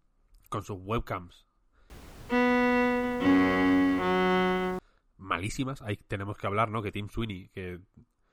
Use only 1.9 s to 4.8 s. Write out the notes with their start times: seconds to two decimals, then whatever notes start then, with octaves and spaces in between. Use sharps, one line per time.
2.31 B3
3.21 F#2 C#4
4.01 F#3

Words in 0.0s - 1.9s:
Con sus webcams